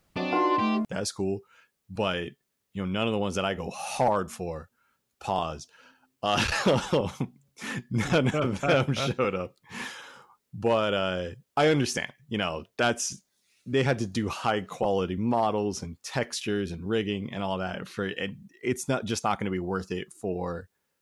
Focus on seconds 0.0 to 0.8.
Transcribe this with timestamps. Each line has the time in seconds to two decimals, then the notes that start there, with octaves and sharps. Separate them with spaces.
0.16 F#3 C4 D4 F#4 D#5
0.32 D#4 F4 F#4 B4 F#5 C6
0.59 A3 G4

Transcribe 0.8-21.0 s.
That's cool. But, you know, none of the ones that I go hard for, pause. Uh, none of them showed up. But uh, I understand. You know, that's they had to do high quality models and textures and rigging and all that for and it's not just not going to be worth it for